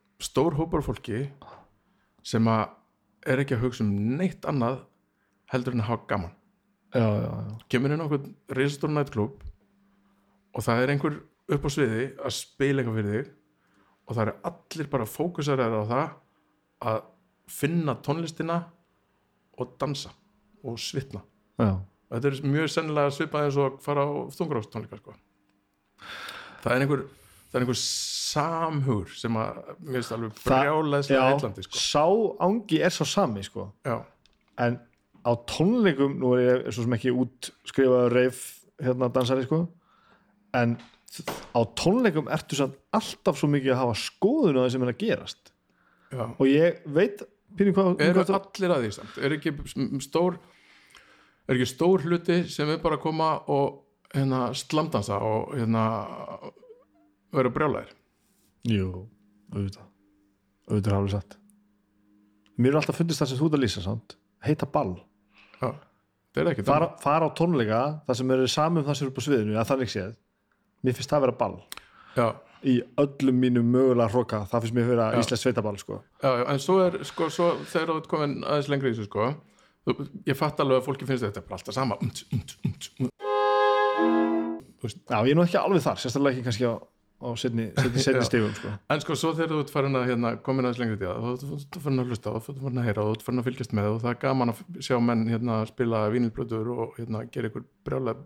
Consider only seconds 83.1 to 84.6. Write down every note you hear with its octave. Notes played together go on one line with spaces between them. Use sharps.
G#4 C5
A#3 E4